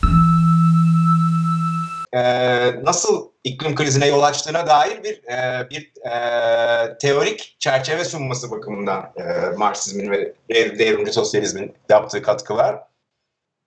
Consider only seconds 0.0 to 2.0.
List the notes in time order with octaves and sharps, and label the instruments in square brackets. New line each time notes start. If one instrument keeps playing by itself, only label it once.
[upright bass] E3 [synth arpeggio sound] E6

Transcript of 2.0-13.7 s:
e, nasıl iklim krizine yol açtığına dair bir e, bir e, teorik çerçeve sunması bakımından e, Marksizmin ve devrimci sosyalizmin yaptığı katkılar.